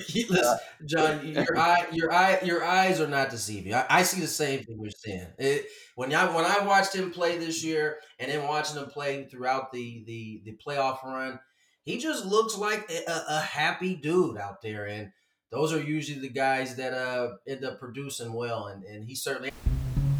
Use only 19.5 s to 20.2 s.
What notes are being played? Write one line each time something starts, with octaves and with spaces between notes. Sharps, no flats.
C3
C#3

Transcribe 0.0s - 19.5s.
Listen, uh, John, your eye, your eye, your eyes are not deceiving. I, I see the same thing you're saying. It, when I when I watched him play this year, and then watching him play throughout the the the playoff run, he just looks like a, a happy dude out there, and those are usually the guys that uh, end up producing well, and, and he certainly